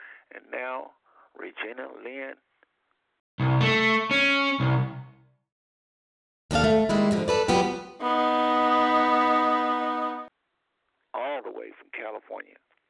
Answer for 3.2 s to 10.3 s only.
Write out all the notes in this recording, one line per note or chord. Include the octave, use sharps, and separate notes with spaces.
C2
A3
C#4
C2
D#2 D#3 D4 A4 F5
A3
D#3 G3 G#3 A#3 E4
D2 D3 F3
A4 B4 D5
F#3 G3 B3 C#4 F4 G4
B3 D#4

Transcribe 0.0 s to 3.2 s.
and now Regina Lynn,